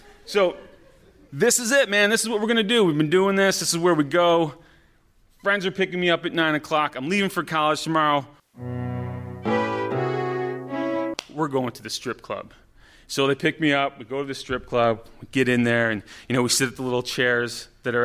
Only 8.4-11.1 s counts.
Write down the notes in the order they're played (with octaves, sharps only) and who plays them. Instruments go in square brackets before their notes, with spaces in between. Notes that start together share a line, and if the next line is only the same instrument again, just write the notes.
[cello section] F#2 B2
[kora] A2 C#4 [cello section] G4 B4
[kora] C3 A#4 [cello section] F#4 G#4
[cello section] C#4 E4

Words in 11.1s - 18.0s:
We're going to the strip club. So they pick me up. We go to the strip club. We get in there, and you know we sit at the little chairs that are